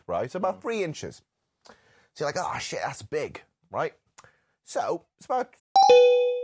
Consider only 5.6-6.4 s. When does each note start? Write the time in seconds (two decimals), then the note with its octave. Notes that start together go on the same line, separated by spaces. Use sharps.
5.76 G5
5.83 G#5
5.89 B4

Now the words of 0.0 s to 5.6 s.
right? So about three inches. So you're like, oh shit, that's big, right? So it's about